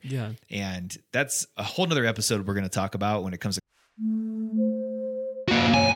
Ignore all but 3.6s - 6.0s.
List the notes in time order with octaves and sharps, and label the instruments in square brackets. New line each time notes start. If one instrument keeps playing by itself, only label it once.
[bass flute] A3
C5
[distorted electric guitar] A#3 F#4
[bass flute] C#5 [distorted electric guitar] G#5